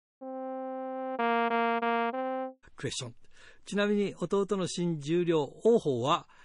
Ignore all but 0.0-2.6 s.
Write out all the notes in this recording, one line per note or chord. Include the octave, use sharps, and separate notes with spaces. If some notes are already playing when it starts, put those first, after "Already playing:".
C4
A#3
A#3
A#3
C4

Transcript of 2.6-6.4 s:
クエスチョン。ちなみに弟の新重量、王鵬は、